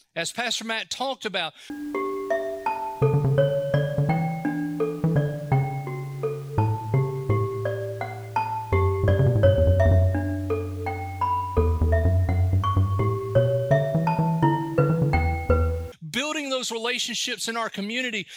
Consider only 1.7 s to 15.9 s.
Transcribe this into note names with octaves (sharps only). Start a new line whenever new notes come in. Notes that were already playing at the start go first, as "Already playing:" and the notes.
Already playing: D4
G4
E5
A5
C#3 A4
D3
C#3
D3 C#5
D3 D5
D3
E3 G5
D4
A4
E3
D3 D5
C#3 G5
F#4
A4
A2 A5
C#3 G4
A2 G4
D5
F#5
A5
F#2 G4
A2
G2 D5
C#3
B2
A2
G2 C#5
E2
F#2
E5
E2
F#2
D4
A4
G5
B5
E2 A4
E2
E5
F#2
F#2 F#5
G2
C#6
G2
A2 G4
B2 C#5
D3 E5
E3
A5
E3
D3 E4
D3 B4
E3
D3
E2 G5
E2 B4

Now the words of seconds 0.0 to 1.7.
As Pastor Matt talked about,